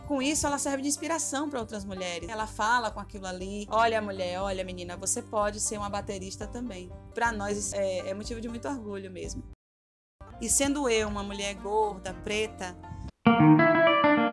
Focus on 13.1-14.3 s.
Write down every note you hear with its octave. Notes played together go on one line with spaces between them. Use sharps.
A#3
D#3
E4
E4
D5
D4
A#3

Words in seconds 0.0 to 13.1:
Com isso, ela serve de inspiração para outras mulheres. Ela fala com aquilo ali: olha, mulher, olha, menina, você pode ser uma baterista também. Para nós, é, é motivo de muito orgulho mesmo. E sendo eu uma mulher gorda, preta,